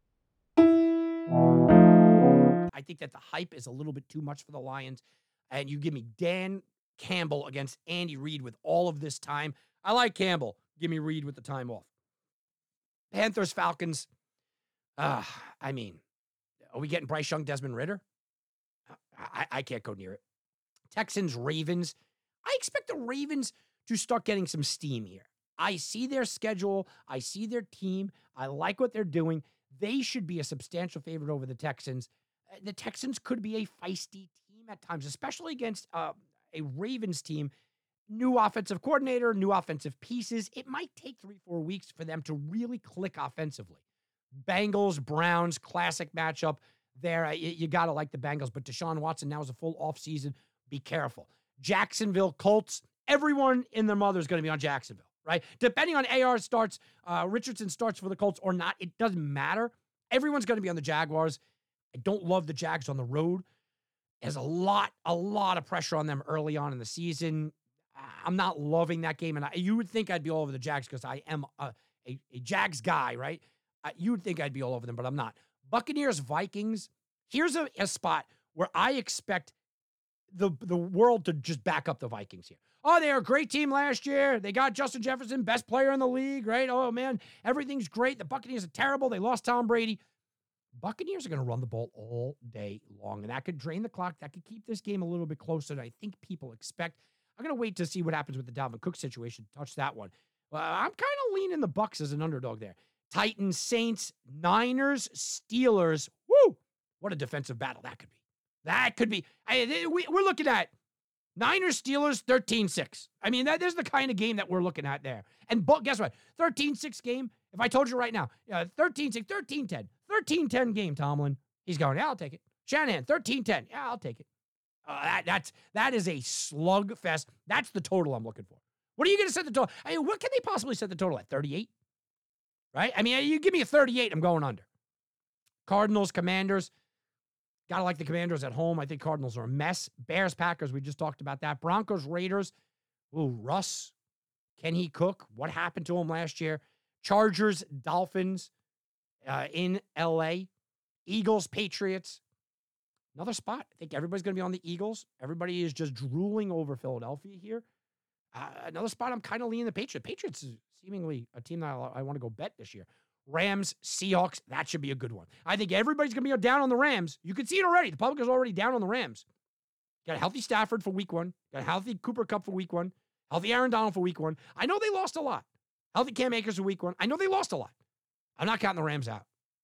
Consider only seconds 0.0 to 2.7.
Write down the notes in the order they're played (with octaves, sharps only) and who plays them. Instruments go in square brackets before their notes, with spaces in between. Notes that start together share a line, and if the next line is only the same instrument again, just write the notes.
[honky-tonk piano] E4
[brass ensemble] B2 E3
[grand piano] F3 D#4 [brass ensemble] A3
[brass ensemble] C#3 B3